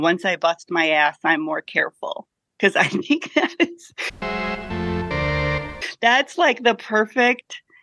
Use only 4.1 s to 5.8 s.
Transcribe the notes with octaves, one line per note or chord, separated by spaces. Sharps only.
F#3 G#3 C5 E5
F2 A3
D2 A#4 C5 D5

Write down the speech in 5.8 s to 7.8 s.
that's like the perfect.